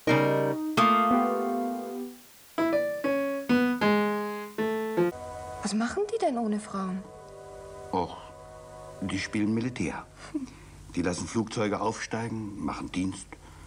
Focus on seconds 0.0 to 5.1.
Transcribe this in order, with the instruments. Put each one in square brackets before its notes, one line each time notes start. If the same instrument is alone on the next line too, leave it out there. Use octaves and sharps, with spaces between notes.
[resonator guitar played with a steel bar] C#3 G3 A#4 [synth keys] D#4
[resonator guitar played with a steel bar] A3 A#3 [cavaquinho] F4 F5 D#6
[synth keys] B3 G4
[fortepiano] E4
D5
C#4
B3
G#3
A3
F3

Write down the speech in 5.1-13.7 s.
Was machen die denn ohne Frauen? Och, die spielen Militär. Die lassen Flugzeuge aufsteigen, machen Dienst.